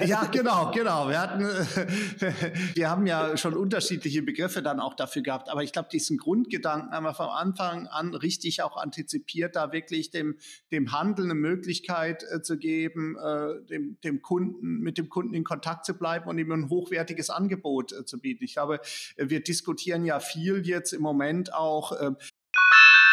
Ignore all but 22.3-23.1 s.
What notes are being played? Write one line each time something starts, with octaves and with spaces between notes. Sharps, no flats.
C#6 F#6 D#7
C#6 E6 G#6 A6 D#7 E7
G6